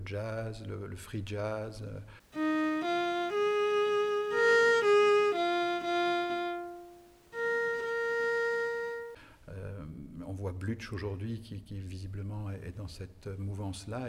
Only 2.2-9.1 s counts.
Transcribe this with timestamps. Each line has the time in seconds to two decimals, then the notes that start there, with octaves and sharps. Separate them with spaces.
2.35 D#4
2.85 F4
3.35 G#4
4.35 A#4
4.85 G#4
5.36 F4
5.85 F4
7.35 A#4
7.85 A#4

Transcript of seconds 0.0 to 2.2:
jazz, le, free jazz,